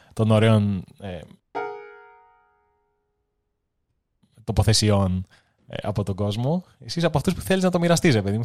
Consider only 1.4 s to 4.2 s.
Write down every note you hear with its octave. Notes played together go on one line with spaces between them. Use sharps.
G#4 A#4 F#5